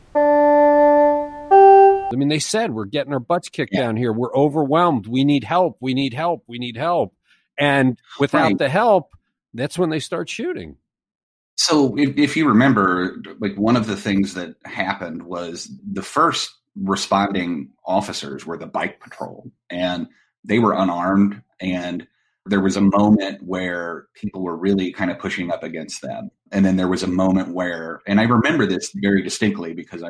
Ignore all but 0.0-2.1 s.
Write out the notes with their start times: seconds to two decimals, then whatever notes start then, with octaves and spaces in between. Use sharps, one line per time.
0.16 D4
1.51 G4